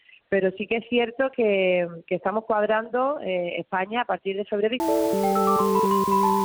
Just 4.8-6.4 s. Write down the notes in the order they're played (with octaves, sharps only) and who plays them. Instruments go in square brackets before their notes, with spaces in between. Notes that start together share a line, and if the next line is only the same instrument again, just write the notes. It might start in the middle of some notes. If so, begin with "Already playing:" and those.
Already playing: [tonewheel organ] E4 [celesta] A5
[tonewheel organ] A4 [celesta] D5
[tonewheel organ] G3
[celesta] G5
[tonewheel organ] A4 [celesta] E6
[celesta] D6
[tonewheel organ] G3 [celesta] C6
[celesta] B5
[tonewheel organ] G3
[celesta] C6
[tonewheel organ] G3 [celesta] B5
[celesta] A5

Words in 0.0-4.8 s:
pero sí que es cierto que, estamos cuadrando eh, España a partir de febrero y